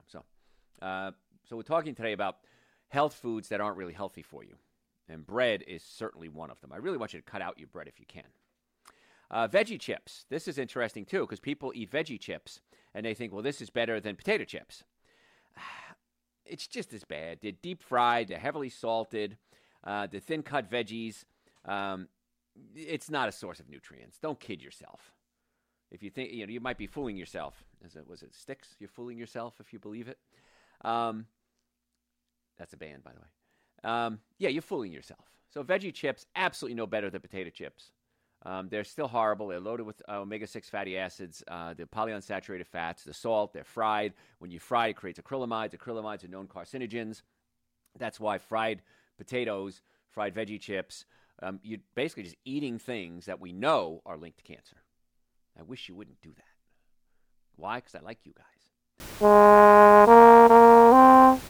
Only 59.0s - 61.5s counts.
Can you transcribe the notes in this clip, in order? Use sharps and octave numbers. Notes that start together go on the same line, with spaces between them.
G#3
A#3
A#3
C4